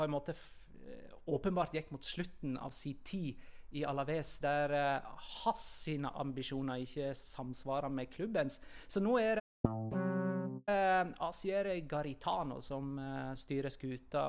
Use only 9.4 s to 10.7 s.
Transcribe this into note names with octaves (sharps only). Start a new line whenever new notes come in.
A2
C3 F#3 G3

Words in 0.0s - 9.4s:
en måte åpenbart gikk mot slutten av sin tid i Alaves, der uh, hans sine ambisjoner ikke samsvarer med klubbens. Så nå er